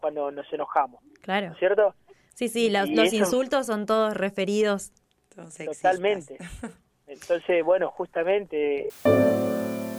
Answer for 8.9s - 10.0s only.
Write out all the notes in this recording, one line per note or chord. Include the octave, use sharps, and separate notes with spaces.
A2 F#3 A3 C4 D5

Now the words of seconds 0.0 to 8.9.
cuando nos enojamos? Claro. ¿Cierto? Sí, sí, los, insultos son todos referidos. Totalmente. Entonces, bueno, justamente